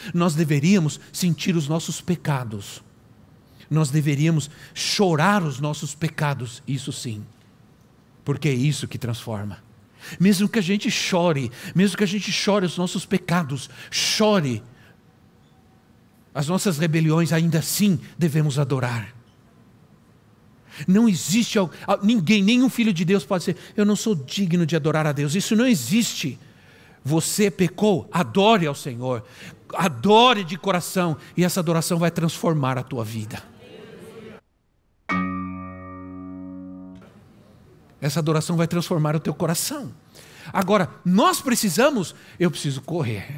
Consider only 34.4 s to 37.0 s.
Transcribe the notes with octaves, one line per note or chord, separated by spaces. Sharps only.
F#2 D6 D#6 A#6 C#7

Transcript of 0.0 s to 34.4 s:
Nós deveríamos sentir os nossos pecados. Nós deveríamos chorar os nossos pecados, isso sim. Porque é isso que transforma. Mesmo que a gente chore, mesmo que a gente chore os nossos pecados, chore as nossas rebeliões, ainda assim devemos adorar. Não existe ninguém, nenhum filho de Deus pode ser, eu não sou digno de adorar a Deus. Isso não existe. Você pecou, adore ao Senhor, adore de coração, e essa adoração vai transformar a tua vida.